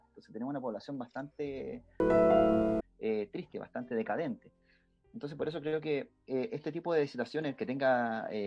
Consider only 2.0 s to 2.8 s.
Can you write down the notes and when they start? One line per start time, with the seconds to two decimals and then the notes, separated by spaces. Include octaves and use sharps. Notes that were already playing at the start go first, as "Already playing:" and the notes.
Already playing: A2 F#3 A3 B4
2.10 E5
2.30 A2 F5